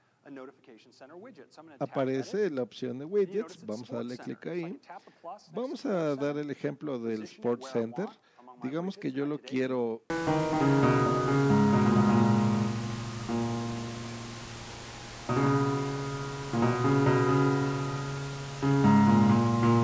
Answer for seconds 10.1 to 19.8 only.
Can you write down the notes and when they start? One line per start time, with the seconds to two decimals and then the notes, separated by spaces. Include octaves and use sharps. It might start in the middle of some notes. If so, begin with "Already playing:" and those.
Already playing: E3
10.27 D#3
10.53 D#3
10.60 C#3
10.83 B2
11.06 B2
11.28 C#3
11.50 G#2
11.73 B2
11.85 A#2
11.97 G#2
12.09 A#2
13.29 A#2
15.29 B2
15.36 C#3
15.43 B2
16.53 A#2
16.62 B2
16.84 C#3
17.06 B2
17.28 C#3
18.62 C#3
18.84 G#2
19.07 A#2
19.29 A#2
19.63 A#2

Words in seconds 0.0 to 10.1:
aparece la opción de widgets. Vamos a darle clic ahí. Vamos a dar el ejemplo del Sports Center. Digamos que yo lo quiero